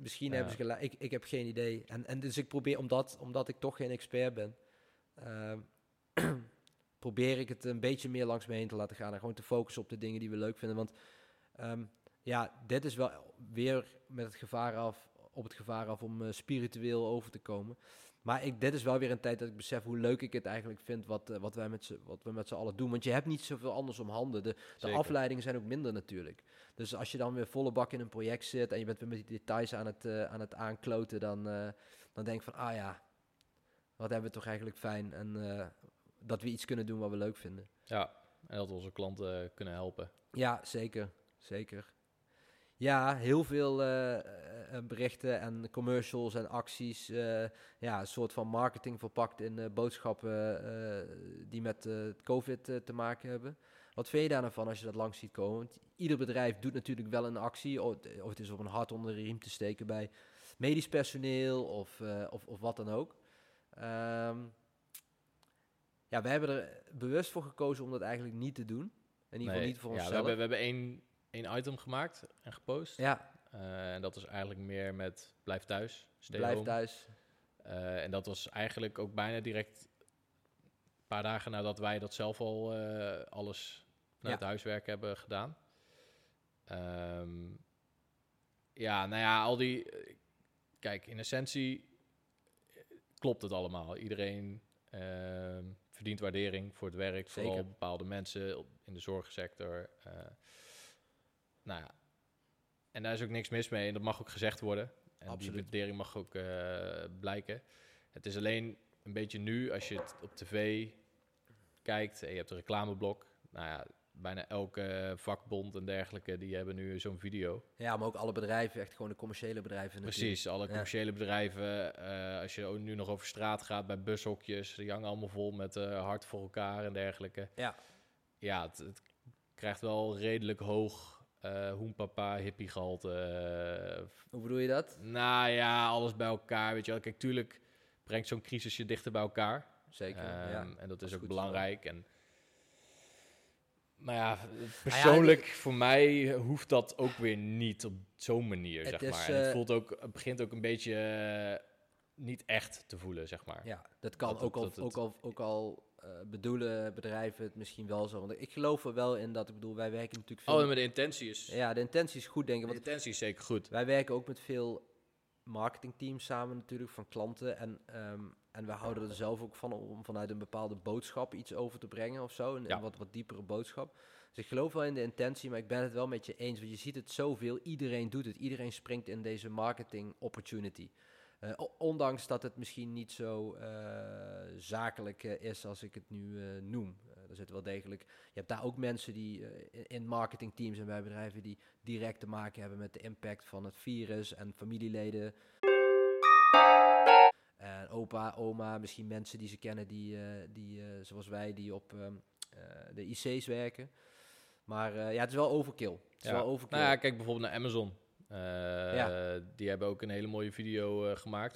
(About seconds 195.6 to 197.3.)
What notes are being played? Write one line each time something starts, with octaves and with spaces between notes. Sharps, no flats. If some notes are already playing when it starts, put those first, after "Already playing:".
G4 C5
D6 D#6 A#6
D4 C5 E5 F#5 G#5 A#5
A#4 C#5 F#5 G5 A5 A#5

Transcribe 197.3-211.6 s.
En opa, oma, misschien mensen die ze kennen, die, uh, die uh, zoals wij, die op uh, de IC's werken. Maar ja, het is wel overkill. Het is ja. wel overkill. Nou ja, kijk bijvoorbeeld naar Amazon. Ja. Die hebben ook een hele mooie video gemaakt.